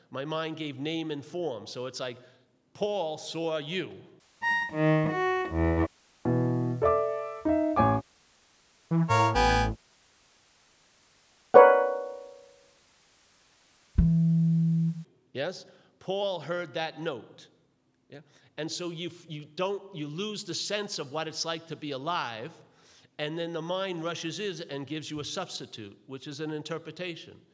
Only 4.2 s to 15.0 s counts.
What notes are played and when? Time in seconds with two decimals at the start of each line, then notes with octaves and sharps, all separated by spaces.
4.42 A#5
4.73 D#3
5.10 F#4
5.49 E2
6.25 B2 E3
6.82 A4 D5 E5 D6
7.45 D#4 E5
7.76 A1 C#5 G#5 D6
8.91 E3
9.10 A2 A#4 C#5 F5
9.35 A1 B3 G5 G#5
11.54 A#4 B4 C#5 D5 F#5
13.98 E3